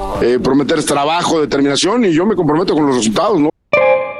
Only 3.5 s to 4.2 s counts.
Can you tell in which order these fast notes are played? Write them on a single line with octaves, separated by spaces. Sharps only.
D5 C5 G#5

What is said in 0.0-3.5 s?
eh, prometer es trabajo, determinación y yo me comprometo con los resultados, ¿no?